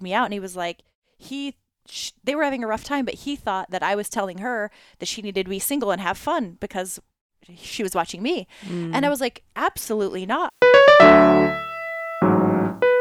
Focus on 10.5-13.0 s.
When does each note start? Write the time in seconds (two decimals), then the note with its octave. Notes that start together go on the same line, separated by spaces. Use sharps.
10.62 B4
10.74 C#5
10.88 D5
10.99 D2 D3 F#3 E5
12.22 A1 G#2 F#3
12.82 B4